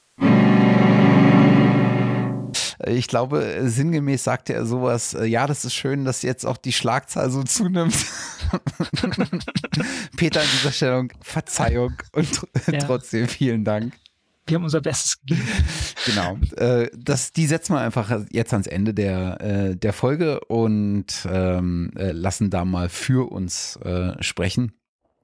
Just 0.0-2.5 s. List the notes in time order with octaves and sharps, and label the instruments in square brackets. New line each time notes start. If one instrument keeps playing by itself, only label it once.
[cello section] B2 D3 F3 G3 A3 C#4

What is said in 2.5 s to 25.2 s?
ich glaube, sinngemäß sagte er sowas, äh, ja, das ist schön, dass jetzt auch die Schlagzahl so zunimmt. Peter an dieser Stellung, Verzeihung und ja. trotzdem vielen Dank. Wir haben unser Bestes gegeben. Genau. Äh, das, die setzen wir einfach jetzt ans Ende der, äh, der Folge und ähm, äh, lassen da mal für uns äh, sprechen